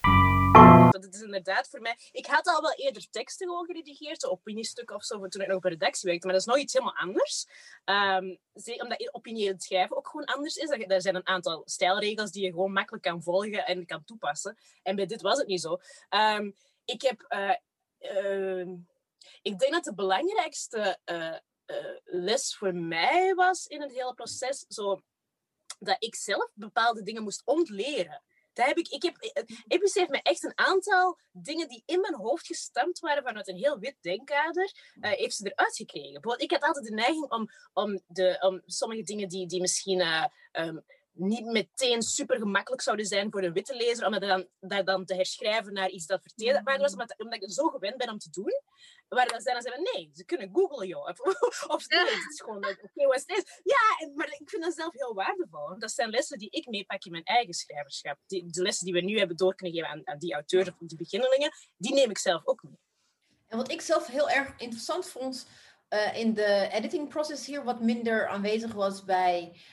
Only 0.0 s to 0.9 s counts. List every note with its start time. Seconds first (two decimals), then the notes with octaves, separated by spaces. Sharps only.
0.04 F#1 F#2 B5 D6
0.55 B2 F3 E5 A5 C6 C#6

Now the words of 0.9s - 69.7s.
Want het is inderdaad voor mij... Ik had al wel eerder teksten gewoon geredigeerd, opiniestukken of zo, toen ik nog de redactie werkte. Maar dat is nog iets helemaal anders. Um, omdat opinie het schrijven ook gewoon anders is. Er zijn een aantal stijlregels die je gewoon makkelijk kan volgen en kan toepassen. En bij dit was het niet zo. Um, ik heb... Uh, ik denk dat de belangrijkste uh, uh, les voor mij was in het hele proces... Zo, dat ik zelf bepaalde dingen moest ontleren. Dat heb ik, ik heb, EPC heeft me echt een aantal dingen die in mijn hoofd gestemd waren vanuit een heel wit denkkader, uh, heeft ze eruit gekregen. Bijvoorbeeld, ik had altijd de neiging om, om, de, om sommige dingen die, die misschien uh, um, niet meteen super gemakkelijk zouden zijn voor een witte lezer, om dat dan, dat dan te herschrijven naar iets dat verteld was, omdat, omdat ik er zo gewend ben om te doen. Waar dan zijn dan zeggen, nee, ze kunnen googlen, joh. Of, of nee, het is gewoon, oké, wat is Ja, maar ik vind dat zelf heel waardevol. Dat zijn lessen die ik meepak in mijn eigen schrijverschap. Die, de lessen die we nu hebben door kunnen geven aan, aan die auteurs of die beginnelingen, die neem ik zelf ook mee. En wat ik zelf heel erg interessant vond, uh, in de editing process hier wat minder aanwezig was bij